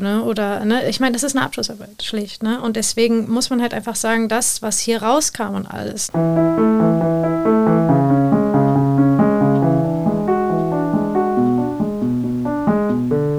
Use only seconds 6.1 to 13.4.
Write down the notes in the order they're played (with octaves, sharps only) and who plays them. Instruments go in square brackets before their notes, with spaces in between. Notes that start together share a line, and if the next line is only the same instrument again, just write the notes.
[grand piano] E3
E4
A3
E3
E3
E4
A3
E3
C#3
C#4
G#3
C#3
C#3
C#4
G#3
C#3
E3
D4
G#3
F#4
E3
D4
G#3
F#4
B2
D4
G#3
B2
B2
D4
G#3
B2
D3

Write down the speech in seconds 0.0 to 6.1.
ne? Oder ne? ich meine, das ist eine Abschlussarbeit, schlicht, ne? Und deswegen muss man halt einfach sagen, das, was hier rauskam und alles,